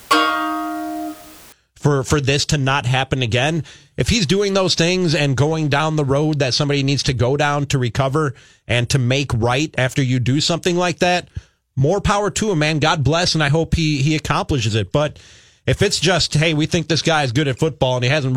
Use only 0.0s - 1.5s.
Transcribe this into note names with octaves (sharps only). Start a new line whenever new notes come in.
D#4 F5 C#6